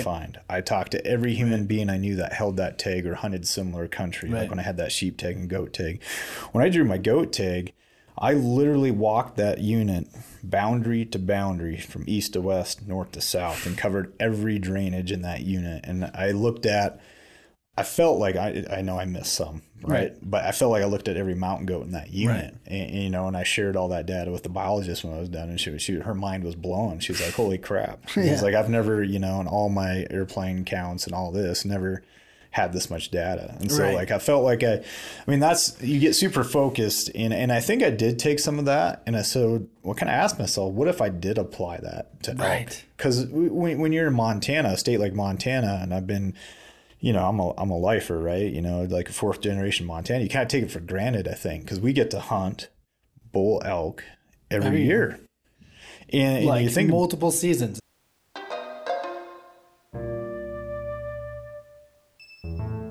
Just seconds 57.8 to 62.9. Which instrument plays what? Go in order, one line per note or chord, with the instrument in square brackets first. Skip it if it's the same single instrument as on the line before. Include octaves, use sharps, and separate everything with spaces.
[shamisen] F#4 G4
B3 D#5 F5
C5 C#5 F5
F4
[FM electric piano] C2 A#2 [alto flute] D5
[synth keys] E7
E2
A2